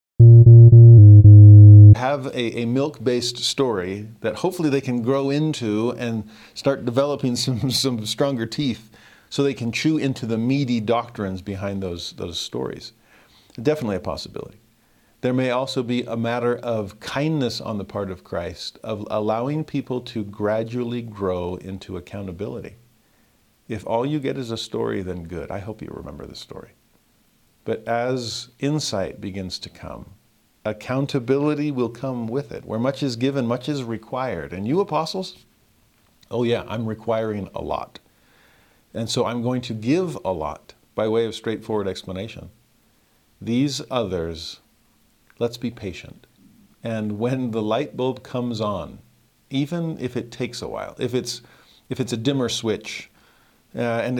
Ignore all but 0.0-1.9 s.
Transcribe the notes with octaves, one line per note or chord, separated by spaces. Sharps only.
A#2
A#2
A#2
G#2
G#2